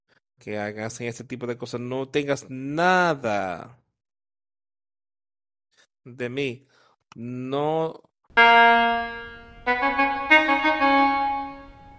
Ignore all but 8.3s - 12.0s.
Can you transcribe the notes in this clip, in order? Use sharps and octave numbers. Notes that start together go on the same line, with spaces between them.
A#3
B3
C#4
C#4
D#4
C#4
D#4
C#4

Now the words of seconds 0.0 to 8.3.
que hagas ese tipo de cosas, no tengas nada de mí. No